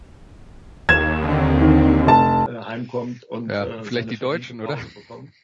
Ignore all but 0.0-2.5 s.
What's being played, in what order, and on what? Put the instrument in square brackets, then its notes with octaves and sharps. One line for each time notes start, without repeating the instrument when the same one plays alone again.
[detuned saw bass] D#2 [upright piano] G#6 E7
[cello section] D3 C4
[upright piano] D#3
F1 A5